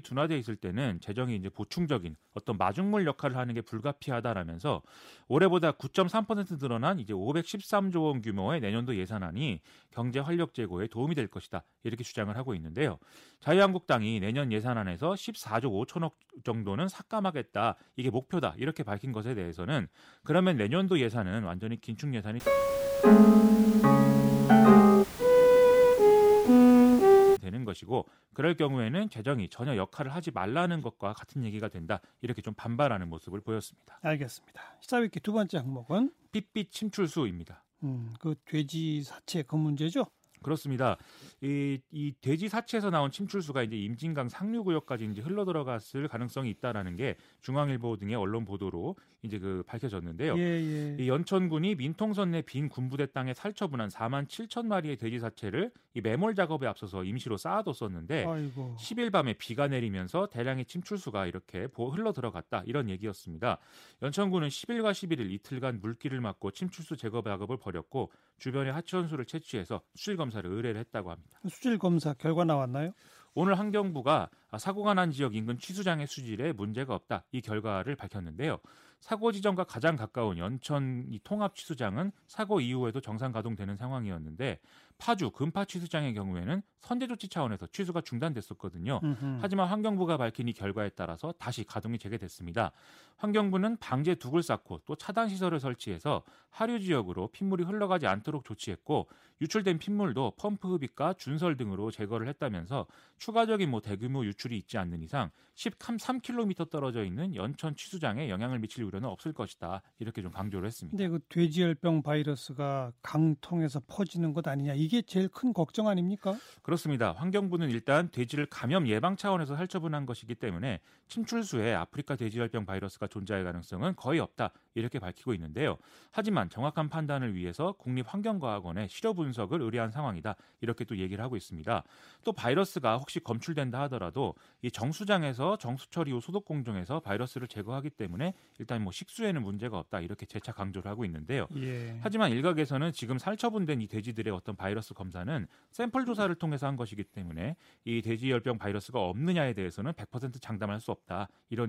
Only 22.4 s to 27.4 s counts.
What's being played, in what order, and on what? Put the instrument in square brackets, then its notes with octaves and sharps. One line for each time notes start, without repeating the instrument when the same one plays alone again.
[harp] C#5
G#3 A3 C4 G#4
C#3 C#4
A3 F#5 G5 F#6
G#3 G4 C5 D#5
[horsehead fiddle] B4
G#4
B3
G4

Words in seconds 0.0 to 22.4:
둔화돼 있을 때는 재정이 이제 보충적인 어떤 마중물 역할을 하는 게 불가피하다라면서 올해보다 9.3% 늘어난 이제 513조 원 규모의 내년도 예산안이 경제 활력 제고에 도움이 될 것이다. 이렇게 주장을 하고 있는데요. 자유한국당이 내년 예산안에서 14조 5천억 정도는 삭감하겠다. 이게 목표다. 이렇게 밝힌 것에 대해서는 그러면 내년도 예산은 완전히 긴축 예산이